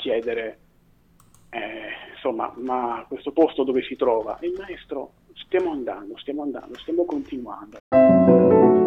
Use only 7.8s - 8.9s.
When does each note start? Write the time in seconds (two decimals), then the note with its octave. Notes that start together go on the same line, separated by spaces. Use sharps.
7.92 C4 E5
8.09 F#2
8.27 F#3 B4
8.39 B4
8.44 F#2
8.50 A4
8.61 A3 F#4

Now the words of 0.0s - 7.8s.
chiedere eh, insomma, ma questo posto dove si trova? E il maestro, stiamo andando, stiamo andando, stiamo continuando,